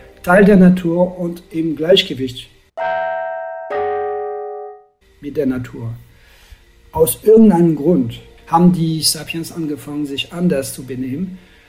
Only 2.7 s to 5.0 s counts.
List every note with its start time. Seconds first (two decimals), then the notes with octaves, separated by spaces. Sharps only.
2.77 E5 F#5 A#5 G6
3.70 G#4 D5 F#5 G5 D#6 A#6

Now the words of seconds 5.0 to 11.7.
mit der Natur. Aus irgendeinem Grund haben die Sapiens angefangen, sich anders zu benehmen